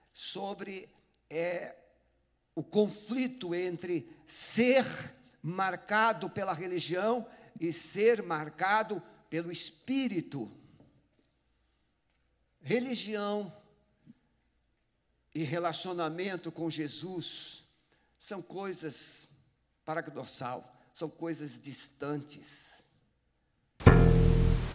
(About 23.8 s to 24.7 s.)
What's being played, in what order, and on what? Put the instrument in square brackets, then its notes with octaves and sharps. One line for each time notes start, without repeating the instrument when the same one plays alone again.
[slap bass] E1 F2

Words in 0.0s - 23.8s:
sobre é, o conflito entre ser marcado pela religião e ser marcado pelo espírito. Religião e relacionamento com Jesus são coisas paradoxal, são coisas distantes.